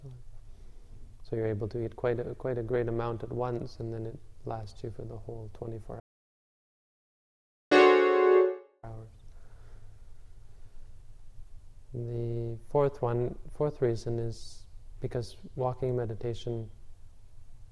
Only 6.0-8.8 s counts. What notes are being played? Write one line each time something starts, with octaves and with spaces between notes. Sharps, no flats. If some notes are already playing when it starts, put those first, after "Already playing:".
D4 F#4 G#4 A4 C5 C#5